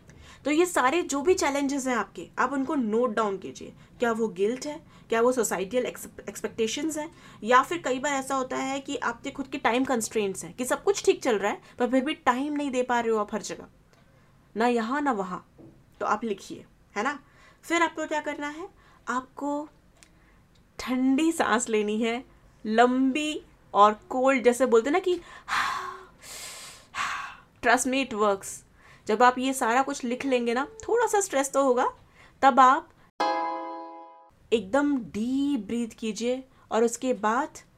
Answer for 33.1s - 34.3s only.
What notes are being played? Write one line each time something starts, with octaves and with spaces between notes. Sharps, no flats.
E4 G#4 C5